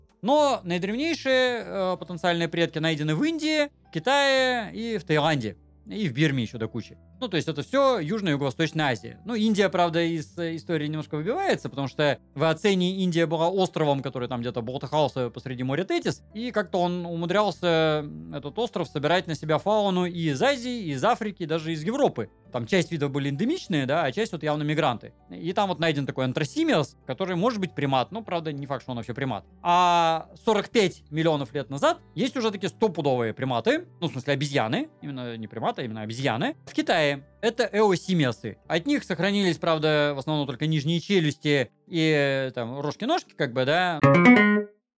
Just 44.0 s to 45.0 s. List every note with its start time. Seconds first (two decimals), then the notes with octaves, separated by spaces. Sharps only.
44.03 C#3
44.14 F3
44.25 B3
44.36 G#3